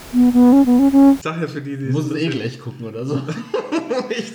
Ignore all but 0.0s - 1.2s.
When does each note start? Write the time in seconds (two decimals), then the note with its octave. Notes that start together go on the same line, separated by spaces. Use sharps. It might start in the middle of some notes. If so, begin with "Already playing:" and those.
0.14 B3
0.33 B3
0.53 C#4
0.66 B3
0.79 C#4
0.92 C#4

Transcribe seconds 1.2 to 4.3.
sag ja für die, die Du musst es eh gleich gucken oder so. ich